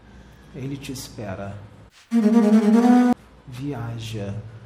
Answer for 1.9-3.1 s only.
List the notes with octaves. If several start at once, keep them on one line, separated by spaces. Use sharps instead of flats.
A#3
G#3
A#3
G#3
A3
G#3
A#3
B3